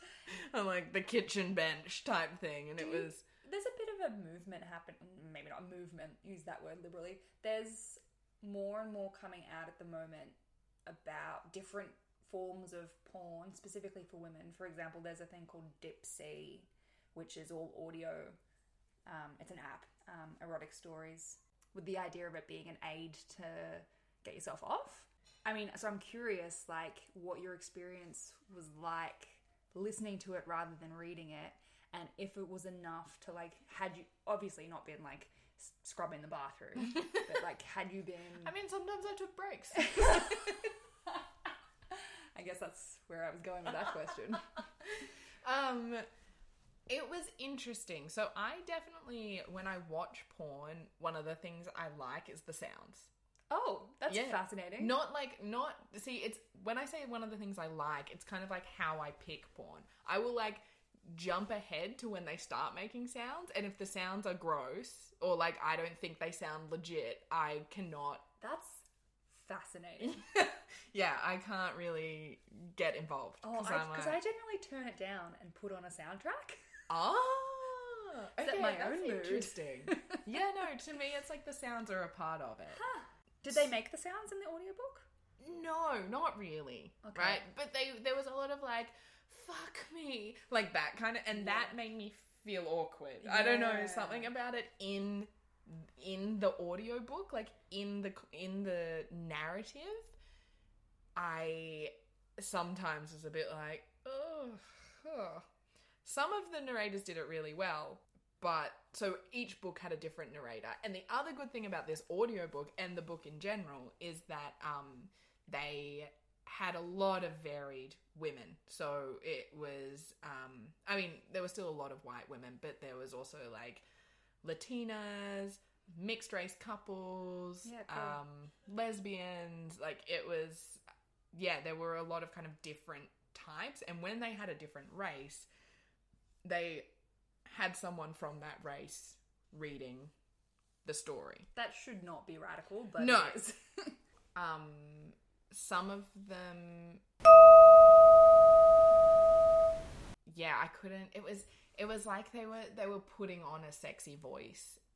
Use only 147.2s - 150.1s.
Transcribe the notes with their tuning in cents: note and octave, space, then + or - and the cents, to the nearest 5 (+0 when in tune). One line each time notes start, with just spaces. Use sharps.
E5 -15 D#6 +10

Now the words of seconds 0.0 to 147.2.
on like the kitchen bench type thing, and it was There's a bit of a movement happen maybe not a movement, use that word liberally. There's more and more coming out at the moment about different forms of porn, specifically for women. For example, there's a thing called Dipsea, which is all audio. Um, it's an app, um, erotic stories, with the idea of it being an aid to get yourself off. I mean, so I'm curious, like, what your experience was like listening to it rather than reading it, and if it was enough to like, had you obviously not been like scrubbing the bathroom, but like, had you been? I mean, sometimes I took breaks. I guess that's where I was going with that question. um, it was interesting. So I definitely, when I watch porn, one of the things I like is the sounds. Oh, that's Yeah. fascinating. Not like not see. It's when I say one of the things I like. It's kind of like how I pick porn. I will like jump ahead to when they start making sounds, and if the sounds are gross or like I don't think they sound legit, I cannot. That's fascinating. Yeah, I can't really get involved Oh, because I'm like, I generally turn it down and put on a soundtrack. oh, Set okay, my that's own mood. interesting. yeah, no, to me it's like the sounds are a part of it. Did they make the sounds in the audiobook? No, not really. Okay. Right? But they there was a lot of like fuck me, like that kind of and that made me feel awkward. I don't know, something about it in in the audiobook, like in the in the narrative, I sometimes was a bit like, oh, some of the narrators did it really well, but so each book had a different narrator. And the other good thing about this audiobook and the book in general is that um, they had a lot of varied women. So it was, um, I mean, there was still a lot of white women, but there was also like Latinas, mixed race couples, Yeah, cool. um, lesbians. Like it was, yeah, there were a lot of kind of different types. And when they had a different race, they had someone from that race reading the story. That should not be radical, but No. Um, some of them,